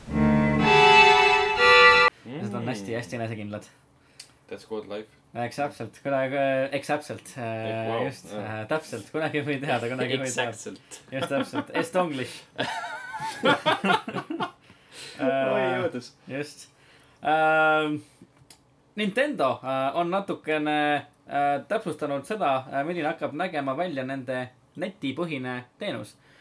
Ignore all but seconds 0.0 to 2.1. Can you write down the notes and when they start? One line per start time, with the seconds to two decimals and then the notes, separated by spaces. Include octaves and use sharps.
0.10 D2 D#3
0.63 G4 G#4 F#5 A5 B5 E6
1.57 G4 B4 A5 D6 E6 F6